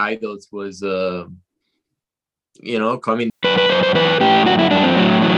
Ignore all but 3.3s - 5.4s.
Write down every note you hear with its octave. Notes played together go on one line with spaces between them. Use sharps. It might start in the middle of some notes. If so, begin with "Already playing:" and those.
F#2 B4
B4
F#2 C5
C5
E3 B4
A2 G4
F#2 F#4
E4
F#2 D4
C4
A2 F#3
E3 F#3